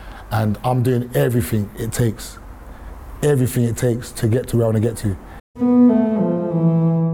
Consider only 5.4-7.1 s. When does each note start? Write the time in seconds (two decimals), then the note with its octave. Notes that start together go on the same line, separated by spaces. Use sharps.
5.58 B3
5.88 A3
6.19 F3
6.49 E3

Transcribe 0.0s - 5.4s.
and I'm doing everything it takes everything it takes to get to where I want to get to,